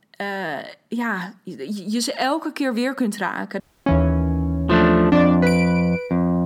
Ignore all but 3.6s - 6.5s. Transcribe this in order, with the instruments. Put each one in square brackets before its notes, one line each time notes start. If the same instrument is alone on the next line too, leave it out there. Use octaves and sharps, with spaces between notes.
[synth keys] D#2 E3 C#4
[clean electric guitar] F3 A3 D4
[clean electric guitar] F2 [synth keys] D4 D5
[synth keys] B4 D7
[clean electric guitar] F2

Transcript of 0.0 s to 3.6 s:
uh, ja, je, ze elke keer weer kunt raken.